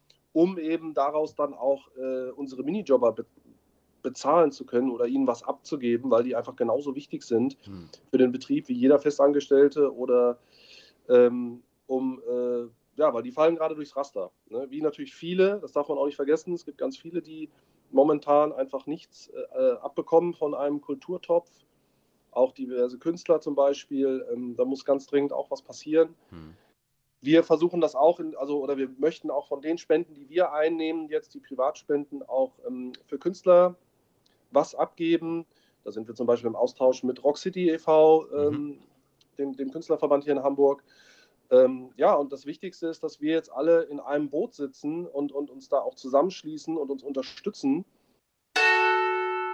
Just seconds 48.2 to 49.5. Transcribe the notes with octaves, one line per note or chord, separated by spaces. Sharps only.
F#4 A4